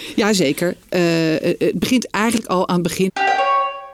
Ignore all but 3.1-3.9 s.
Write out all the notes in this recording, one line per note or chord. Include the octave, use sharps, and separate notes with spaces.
G4
G5
C#5